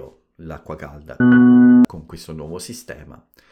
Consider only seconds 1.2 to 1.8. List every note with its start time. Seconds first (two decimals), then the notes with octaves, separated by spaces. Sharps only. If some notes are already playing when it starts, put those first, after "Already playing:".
Already playing: B2 F#6
1.32 F#6